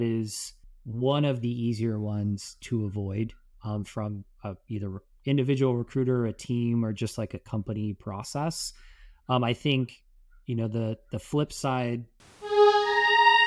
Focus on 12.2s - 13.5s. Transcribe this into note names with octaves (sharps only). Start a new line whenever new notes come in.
G#4
A#5